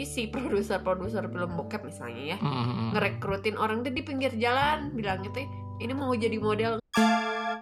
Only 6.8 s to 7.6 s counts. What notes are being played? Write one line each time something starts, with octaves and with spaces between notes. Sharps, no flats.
A3 F5 A5 D6 G#6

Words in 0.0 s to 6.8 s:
si produser produser film bokep misalnya ya hmm, hmm, hmm. ngerekrutin orang tuh di pinggir jalan. Bilangnya teh ini mau jadi model